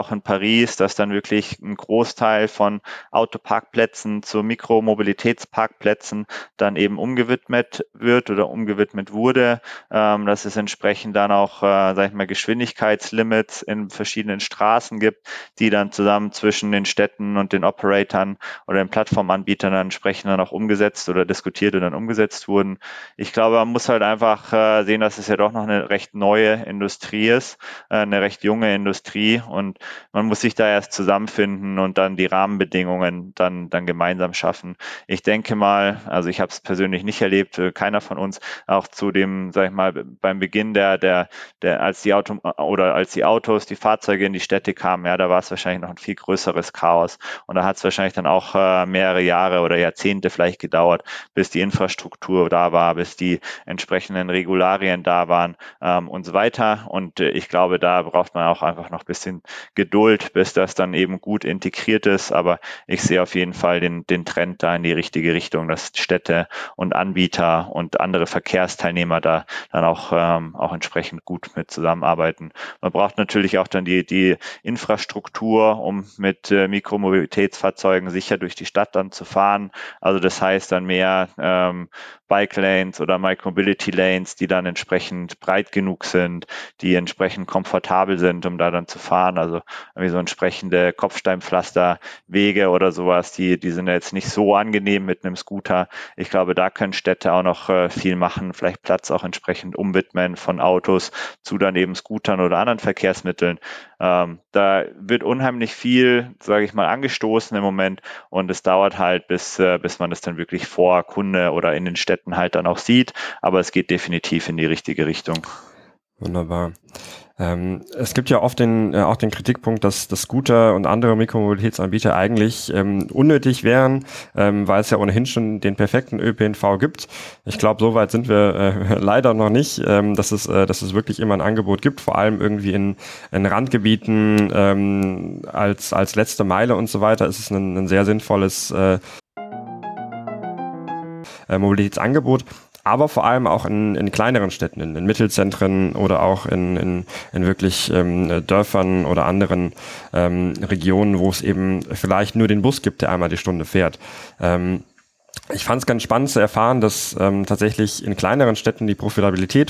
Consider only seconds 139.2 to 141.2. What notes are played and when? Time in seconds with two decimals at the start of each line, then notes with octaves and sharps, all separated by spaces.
139.37 G#3 F5
139.52 A#2 F#5
139.67 F3 G5
139.82 G#3 G#5
139.97 A#2 F#5
140.12 A#2 F5
140.27 G#3 E5
140.42 F3 F#5
140.58 C4 G5
140.73 E3
140.88 E3 G#5
141.02 E3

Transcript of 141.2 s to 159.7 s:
äh Mobilitätsangebot aber vor allem auch in, in kleineren Städten, in, in Mittelzentren oder auch in, in, in wirklich ähm, Dörfern oder anderen ähm, Regionen, wo es eben vielleicht nur den Bus gibt, der einmal die Stunde fährt. Ähm, ich fand es ganz spannend zu erfahren, dass ähm, tatsächlich in kleineren Städten die Profitabilität